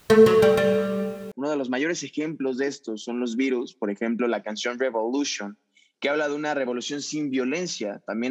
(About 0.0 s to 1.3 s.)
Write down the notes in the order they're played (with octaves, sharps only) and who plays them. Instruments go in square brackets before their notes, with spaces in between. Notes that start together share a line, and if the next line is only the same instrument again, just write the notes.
[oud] A3
F#3
G3
G3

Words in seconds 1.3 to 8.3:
Uno de los mayores ejemplos de esto son los virus, por ejemplo, la canción Revolution, que habla de una revolución sin violencia. También